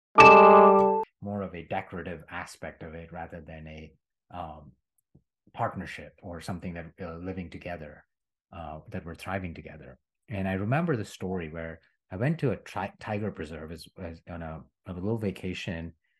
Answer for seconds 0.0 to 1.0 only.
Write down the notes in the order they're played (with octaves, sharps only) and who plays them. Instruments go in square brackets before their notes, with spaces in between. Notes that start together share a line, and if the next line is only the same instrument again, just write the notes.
[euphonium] G3 [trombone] G#3 [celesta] A4 A5 [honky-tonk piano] D6 E7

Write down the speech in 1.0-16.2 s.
more of a decorative aspect of it rather than a um, partnership or something that uh, living together uh, that we're thriving together. And I remember the story where I went to a tri- tiger preserve as, as on a, a, little vacation